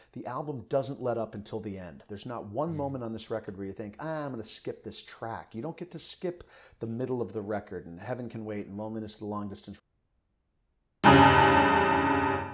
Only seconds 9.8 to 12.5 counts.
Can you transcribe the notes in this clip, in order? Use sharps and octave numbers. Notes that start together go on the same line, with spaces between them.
F1 E2 G2 C#3